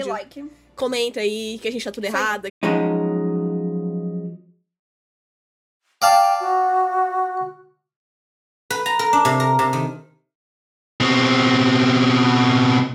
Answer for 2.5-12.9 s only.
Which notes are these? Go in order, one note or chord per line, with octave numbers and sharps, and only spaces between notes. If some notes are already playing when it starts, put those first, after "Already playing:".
F3 F#3 G#3 C#4 D#4
D5 F5 G5 A5
F#4
B4
A#5
A#4
D4
C3
A#4
C3
D#3
B2 C4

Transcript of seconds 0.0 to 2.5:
aquele like. Comenta aí que a gente tá tudo errado,